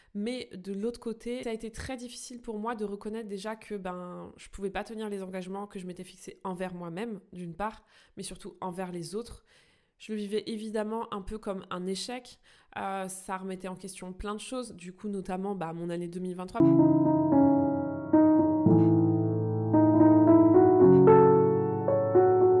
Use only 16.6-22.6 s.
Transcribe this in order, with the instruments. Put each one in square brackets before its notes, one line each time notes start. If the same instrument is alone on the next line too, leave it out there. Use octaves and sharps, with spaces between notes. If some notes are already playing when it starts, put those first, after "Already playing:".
Already playing: [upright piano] C#3 E3 E4
D#4
D#4
C#4
D#4
D#4
A2 E3
D#4
E4
D#4
E4
F#4
C#3 F#3 F#4
A4
C#5
F#4
F#4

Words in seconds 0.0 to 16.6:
Mais de l'autre côté, ça a été très difficile pour moi de reconnaître déjà que ben je pouvais pas tenir les engagements que je m'étais fixés envers moi-même, d'une part, mais surtout envers les autres. Je le vivais évidemment un peu comme un échec. Euh, ça remettait en question plein de choses, du coup notamment bah, mon année 2023,